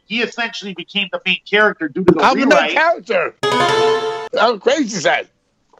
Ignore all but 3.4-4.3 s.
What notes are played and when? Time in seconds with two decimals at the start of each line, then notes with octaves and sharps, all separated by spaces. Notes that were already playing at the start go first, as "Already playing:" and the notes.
3.43 G#4
3.52 B3
3.60 F4
3.69 A4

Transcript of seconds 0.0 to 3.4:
He essentially became the main character due to the I'm the main character.